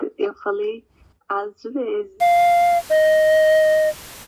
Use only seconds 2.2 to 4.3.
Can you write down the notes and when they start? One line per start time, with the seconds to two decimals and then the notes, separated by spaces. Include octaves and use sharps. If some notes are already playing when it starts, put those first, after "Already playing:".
Already playing: F5
2.90 D#5